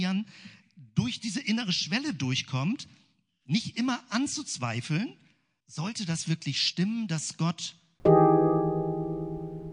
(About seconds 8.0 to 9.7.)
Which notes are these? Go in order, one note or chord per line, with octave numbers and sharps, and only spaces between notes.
D#3 E3 G4 G#4 D#5